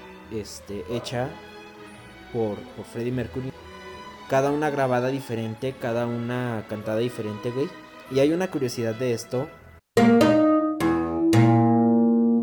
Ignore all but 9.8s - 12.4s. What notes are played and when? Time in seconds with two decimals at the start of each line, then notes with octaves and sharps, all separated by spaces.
9.97 A#3
10.21 D#4
10.80 E2
11.33 A#2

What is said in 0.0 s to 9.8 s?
este, hecha por, por Freddie Mercury cada una grabada diferente, cada una cantada diferente, güey. Y hay una curiosidad de esto,